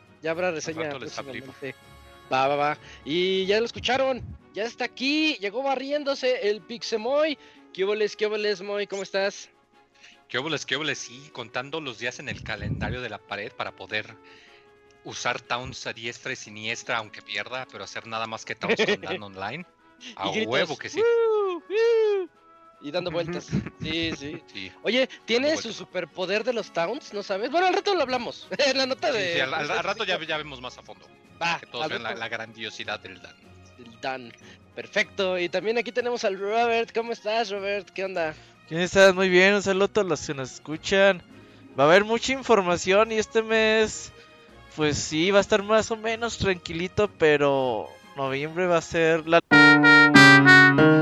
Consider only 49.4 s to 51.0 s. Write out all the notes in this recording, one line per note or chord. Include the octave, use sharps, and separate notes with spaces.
D3 A#4
A#4
C#3 G4
F#4
D#3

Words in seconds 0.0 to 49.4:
Ya habrá reseña Va, va, va. Y ya lo escucharon. Ya está aquí. Llegó barriéndose el Pixemoy. ¿Qué oboles, qué oboles, Moy? ¿Cómo estás? ¿Qué oboles, qué oboles? Sí, contando los días en el calendario de la pared para poder usar Towns a diestra y siniestra, aunque pierda, pero hacer nada más que Towns con Dan Online. A huevo que sí y dando vueltas. Sí, sí. sí. Oye, ¿tiene su superpoder de los towns? ¿No sabes? Bueno, al rato lo hablamos. en la nota de. Sí, al, rato ya, ya, vemos más a fondo. Va. Que todos vean la, grandiosidad del Dan. Del Dan. Perfecto. Y también aquí tenemos al Robert. ¿Cómo estás, Robert? ¿Qué onda? ¿Quién estás? Muy bien. Un saludo a todos los que nos escuchan. Va a haber mucha información y este mes. Pues sí, va a estar más o menos tranquilito, pero noviembre va a ser la